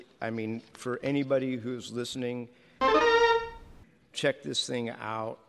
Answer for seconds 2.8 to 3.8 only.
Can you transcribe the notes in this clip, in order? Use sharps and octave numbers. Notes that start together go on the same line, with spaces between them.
C4
A4
D#4
A#4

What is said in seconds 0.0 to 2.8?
I mean, for anybody who's listening,